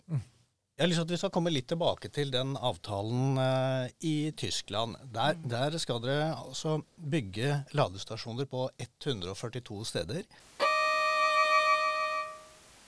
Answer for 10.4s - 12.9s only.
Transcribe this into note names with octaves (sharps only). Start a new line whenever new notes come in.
D#5 D6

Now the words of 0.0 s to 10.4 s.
Mm. Jeg har lyst til at vi skal komme litt tilbake til den avtalen uh, i Tyskland. Der, mm. der, skal dere altså bygge ladestasjoner på 142 steder.